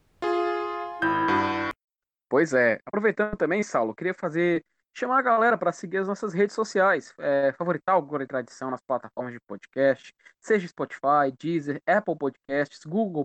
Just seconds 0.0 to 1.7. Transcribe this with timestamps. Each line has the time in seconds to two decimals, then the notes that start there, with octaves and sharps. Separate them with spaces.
0.22 F4 G#4
1.02 G#1 E4 G6
1.28 G2 F#4